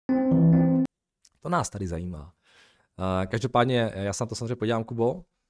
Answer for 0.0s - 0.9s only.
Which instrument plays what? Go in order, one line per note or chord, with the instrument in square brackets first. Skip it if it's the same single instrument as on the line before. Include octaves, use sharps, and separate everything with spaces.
[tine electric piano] C4
E3
C4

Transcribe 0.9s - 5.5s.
To nás tady zajímá. Každopádně, já se na to samozřejmě podívám, Kubo.